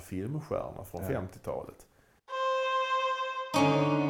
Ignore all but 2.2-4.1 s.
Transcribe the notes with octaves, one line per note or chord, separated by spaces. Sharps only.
C5
D3 C#4 D#4